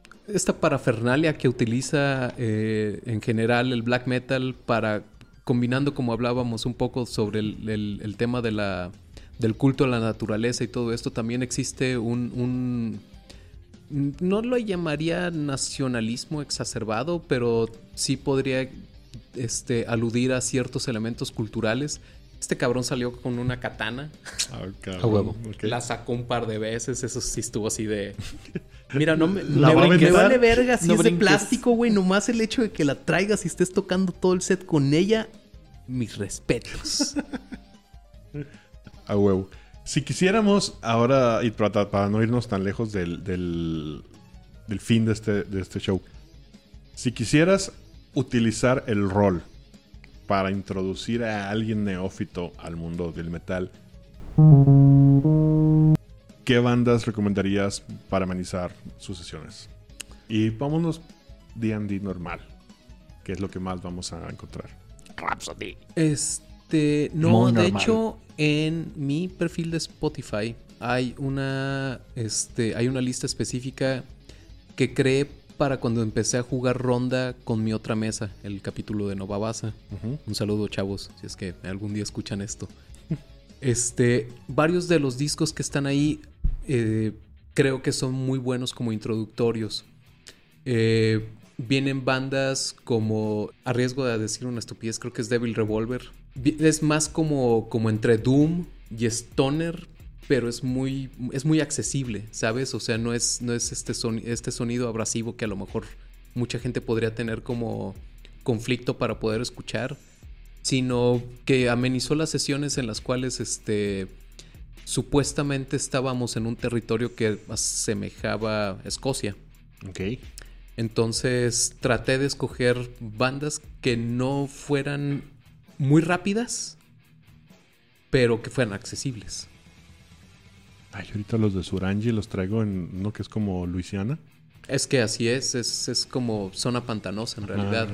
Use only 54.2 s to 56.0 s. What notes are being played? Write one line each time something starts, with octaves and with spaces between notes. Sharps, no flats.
D#3
C#3
C#3
D#3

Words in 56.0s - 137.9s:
¿qué bandas recomendarías para amenizar sus sesiones? Y vámonos D&D normal, que es lo que más vamos a encontrar. Este, no, Muy de normal. hecho, en mi perfil de Spotify hay una, este, hay una lista específica que creé para cuando empecé a jugar ronda con mi otra mesa, el capítulo de Nova Basa. Ujú. Un saludo, chavos, si es que algún día escuchan esto. Este, varios de los discos que están ahí eh, creo que son muy buenos como introductorios. Eh, vienen bandas como, a riesgo de decir una estupidez, creo que es Devil Revolver. Es más como, como entre Doom y Stoner, pero es muy, es muy accesible, ¿sabes? O sea, no es, no es este, este sonido abrasivo que a lo mejor mucha gente podría tener como conflicto para poder escuchar, sino que amenizó las sesiones en las cuales este, supuestamente estábamos en un territorio que asemejaba a Escocia. Ok. Entonces traté de escoger bandas que no fueran muy rápidas, pero que fueran accesibles. Ay, ahorita los de Surangi los traigo en uno que es como Luisiana. Es que así es, es, es como zona pantanosa en realidad.